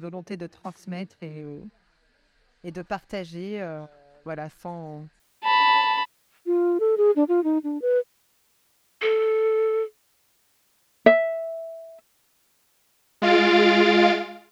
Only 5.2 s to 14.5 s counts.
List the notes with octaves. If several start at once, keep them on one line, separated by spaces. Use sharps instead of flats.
A5 B5
F4
A4
G#4
D4
F4
D#4
D4
B4
A4
E5
G#3 F4 F5 A6 D7